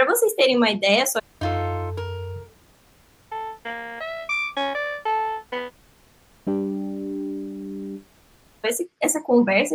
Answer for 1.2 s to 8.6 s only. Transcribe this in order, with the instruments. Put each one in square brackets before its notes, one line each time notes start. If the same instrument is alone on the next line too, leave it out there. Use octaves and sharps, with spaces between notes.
[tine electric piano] F#2 [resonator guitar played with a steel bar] D#4 F4 A4
[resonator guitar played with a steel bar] A#4
[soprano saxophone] A4
A#3
E5
D6
C#4
D5
A4
B3
[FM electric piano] G3 D4 G4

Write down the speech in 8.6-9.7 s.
esse, essa conversa